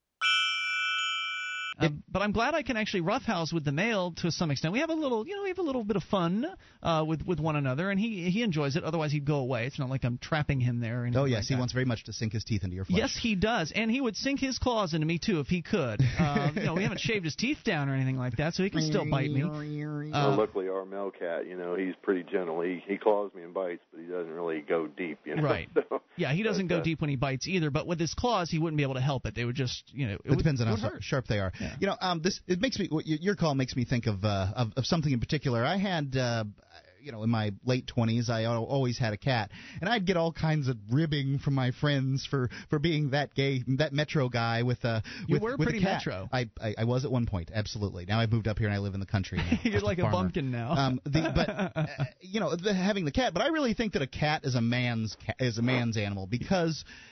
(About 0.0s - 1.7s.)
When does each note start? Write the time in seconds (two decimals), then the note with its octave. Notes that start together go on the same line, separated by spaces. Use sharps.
0.21 E6 F#6 D7 E7 F#7 G7
0.99 F#7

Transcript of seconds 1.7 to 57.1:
Uh, but I'm glad I can actually roughhouse with the male to some extent. We have a little, you know, we have a little bit of fun uh, with with one another, and he he enjoys it. Otherwise, he'd go away. It's not like I'm trapping him there. Oh yes, like he that. wants very much to sink his teeth into your flesh. Yes, he does, and he would sink his claws into me too if he could. Um, you know, we haven't shaved his teeth down or anything like that, so he can still bite me. well, Uh, luckily our male cat, you know, he's pretty gentle. He he claws me and bites, but he doesn't really go deep, you know. Right. So, yeah, he doesn't but, go uh, deep when he bites either, but with his claws, he wouldn't be able to help it. They would just, you know, it, It, would, depends on it how sharp- hurt. sharp they are. Yeah. You know, um, this it makes me. what- Your your call makes me think of uh, of, of something in particular. I had. Uh, you know, in my late twenties, I always had a cat, and I'd get all kinds of ribbing from my friends for for being that gay, that metro guy with a. You with, were with a pretty cat. metro. I, I I was at one point, absolutely. Now I've moved up here and I live in the country. Now, You're like a farmer. bumpkin now. Um, the, but uh, you know, the, having the cat, but I really think that a cat is a man's ca- is a man's animal because